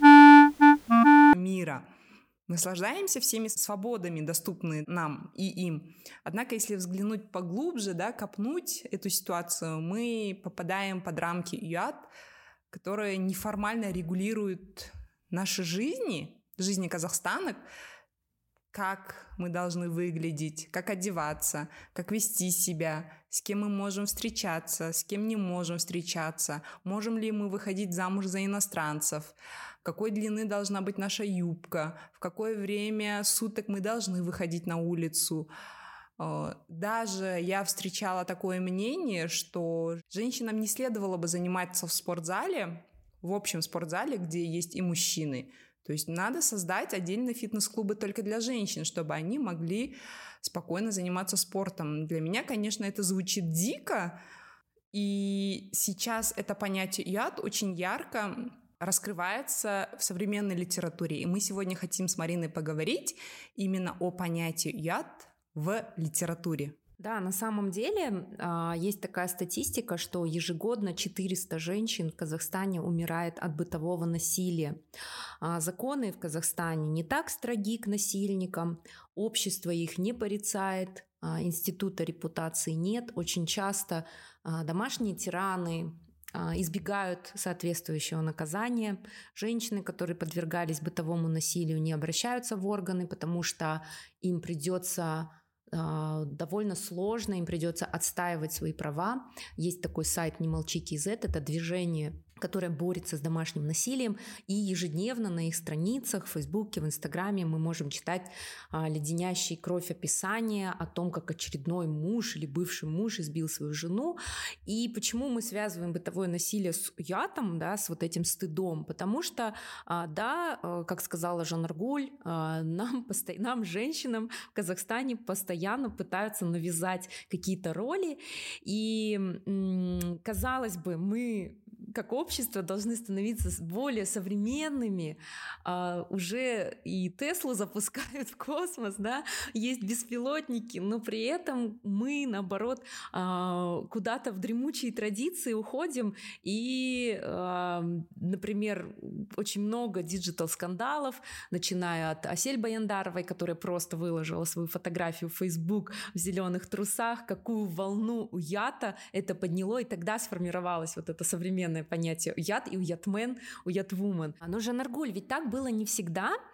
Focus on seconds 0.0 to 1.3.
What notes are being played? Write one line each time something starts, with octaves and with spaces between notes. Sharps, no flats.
D4
D4
A#3
D4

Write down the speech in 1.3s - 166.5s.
мира. Наслаждаемся всеми свободами, доступными нам и им. Однако, если взглянуть поглубже, да, копнуть эту ситуацию, мы попадаем под рамки ЮАД, которые неформально регулируют наши жизни, жизни казахстанок, как мы должны выглядеть, как одеваться, как вести себя, с кем мы можем встречаться, с кем не можем встречаться, можем ли мы выходить замуж за иностранцев, какой длины должна быть наша юбка, в какое время суток мы должны выходить на улицу. Э, даже я встречала такое мнение, что женщинам не следовало бы заниматься в спортзале, в общем спортзале, где есть и мужчины, то есть надо создать отдельные фитнес-клубы только для женщин, чтобы они могли спокойно заниматься спортом. Для меня, конечно, это звучит дико, и сейчас это понятие яд очень ярко раскрывается в современной литературе. И мы сегодня хотим с Мариной поговорить именно о понятии яд в литературе. Да, на самом деле а, есть такая статистика, что ежегодно 400 женщин в Казахстане умирает от бытового насилия. А, законы в Казахстане не так строги к насильникам, общество их не порицает, а, института репутации нет. Очень часто домашние тираны, избегают соответствующего наказания. Женщины, которые подвергались бытовому насилию, не обращаются в органы, потому что им придется довольно сложно, им придется отстаивать свои права. Есть такой сайт «Не молчи KZ», это движение которая борется с домашним насилием. И ежедневно на их страницах в Фейсбуке, в Инстаграме мы можем читать а, леденящие кровь описания о том, как очередной муж или бывший муж избил свою жену. И почему мы связываем бытовое насилие с ятом, да, с вот этим стыдом? Потому что, а, да, а, как сказала Жан Аргуль, а, нам, посто... нам, женщинам в Казахстане постоянно пытаются навязать какие-то роли. И, казалось бы, мы как общество должны становиться более современными. А, уже и Теслу запускают в космос, да, есть беспилотники, но при этом мы, наоборот, а, куда-то в дремучие традиции уходим. И, а, например, очень много digital-скандалов, начиная от Асель Баяндаровой, которая просто выложила свою фотографию в Facebook в зеленых трусах, какую волну уята это подняло, и тогда сформировалась вот современная современное понятие уят и уятмен, уятвумен. Но Жанаргуль, ведь так было не всегда,